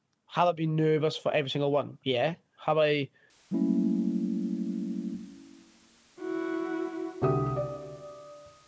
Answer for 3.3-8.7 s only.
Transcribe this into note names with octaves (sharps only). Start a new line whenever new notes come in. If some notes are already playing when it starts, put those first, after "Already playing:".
F#3 G3 A3 A#3 C#4 E4
E4 F#4
C2 D3 F#4 G4 E5 D#6
D5